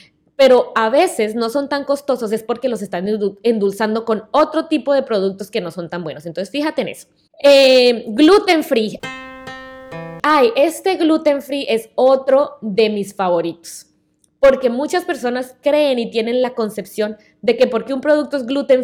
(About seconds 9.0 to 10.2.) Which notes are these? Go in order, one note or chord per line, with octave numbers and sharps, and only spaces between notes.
C4 C5
C4
E3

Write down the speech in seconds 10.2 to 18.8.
Ay, este gluten free es otro de mis favoritos. Porque muchas personas creen y tienen la concepción de que porque un producto es gluten